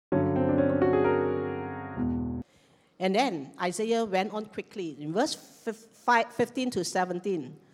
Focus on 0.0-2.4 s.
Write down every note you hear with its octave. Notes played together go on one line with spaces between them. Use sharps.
G2 D3 F#3 C#4
C4
D4
C#4
C#4
F#4
G#4
A#4
E2 B2 G#3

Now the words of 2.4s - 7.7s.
And then Isaiah went on quickly in verse 15 to 17.